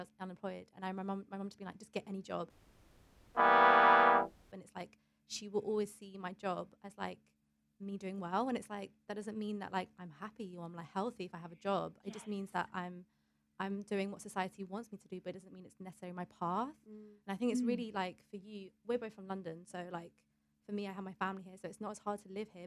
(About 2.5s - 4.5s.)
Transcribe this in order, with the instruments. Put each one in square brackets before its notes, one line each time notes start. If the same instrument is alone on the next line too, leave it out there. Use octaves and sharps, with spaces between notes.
[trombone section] E3 G3 A#3 B3